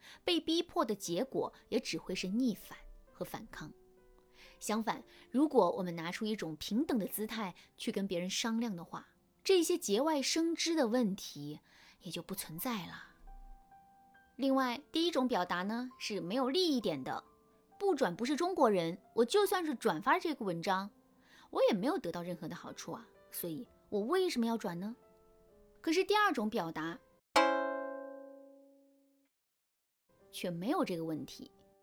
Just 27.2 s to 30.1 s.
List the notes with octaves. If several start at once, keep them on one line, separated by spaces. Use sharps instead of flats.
C#4 E4 C5